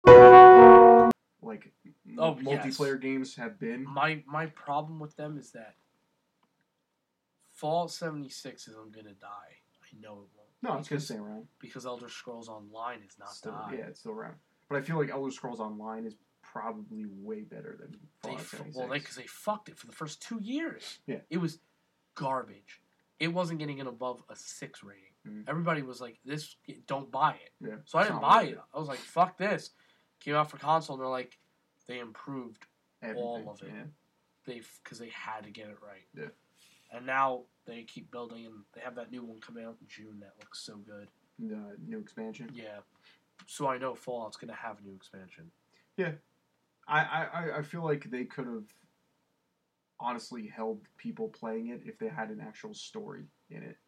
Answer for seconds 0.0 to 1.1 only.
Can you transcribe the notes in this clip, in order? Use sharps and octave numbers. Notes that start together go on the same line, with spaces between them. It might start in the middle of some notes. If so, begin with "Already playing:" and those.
F#4 B4
F#4
A#3